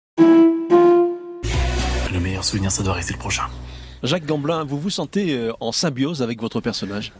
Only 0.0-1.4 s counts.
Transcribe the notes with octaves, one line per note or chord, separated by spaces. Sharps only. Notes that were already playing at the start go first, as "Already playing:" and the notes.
E4
F4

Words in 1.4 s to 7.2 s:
Le meilleur souvenir, ça doit rester le prochain. Jacques Gamblin, vous vous sentez euh, en symbiose avec votre personnage?